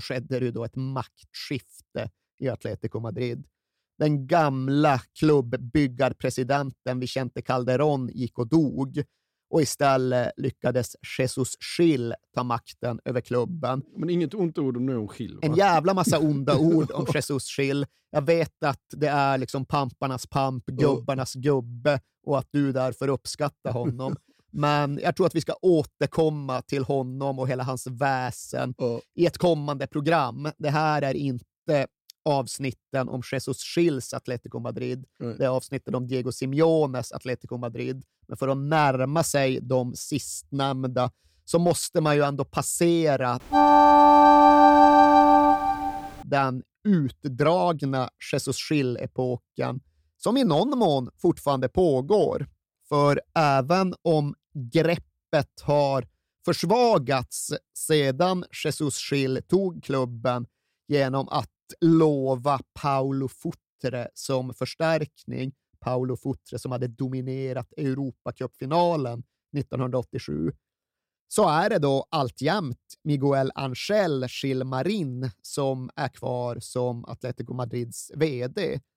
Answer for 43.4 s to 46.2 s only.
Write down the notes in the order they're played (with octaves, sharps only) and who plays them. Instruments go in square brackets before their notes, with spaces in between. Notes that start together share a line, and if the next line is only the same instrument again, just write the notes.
[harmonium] D4 [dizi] G5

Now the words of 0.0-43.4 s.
skedde det då ett maktskifte i Atletico Madrid. Den gamla klubbbyggarpresidenten Vicente Calderón gick och dog och istället lyckades Jesus Schill ta makten över klubben. Men inget ont ord om någon Schill? En jävla massa onda ord om Jesus Schill. Jag vet att det är liksom pamparnas pamp, gubbarnas gubbe och att du därför uppskattar honom. Men jag tror att vi ska återkomma till honom och hela hans väsen i ett kommande program. Det här är inte avsnitten om Jesus Schills Atletico Madrid. Mm. Det är avsnitten om Diego Simeones Atletico Madrid. Men för att närma sig de sistnämnda så måste man ju ändå passera